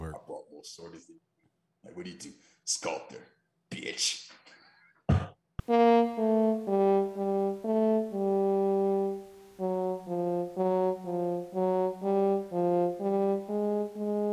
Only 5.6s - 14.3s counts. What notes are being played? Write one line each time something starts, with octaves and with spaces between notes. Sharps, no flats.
A#3
A3
G3
G3
A3
G3
F#3
F3
F#3
F3
F#3
G3
F3
G3
G#3
G#3